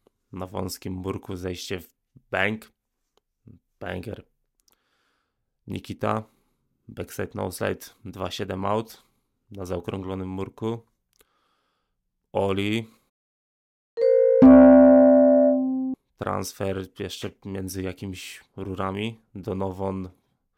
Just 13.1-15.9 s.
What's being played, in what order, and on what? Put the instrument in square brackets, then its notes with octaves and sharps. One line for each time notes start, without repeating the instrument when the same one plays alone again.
[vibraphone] A#4 C5
[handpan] C4 [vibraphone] D5 E5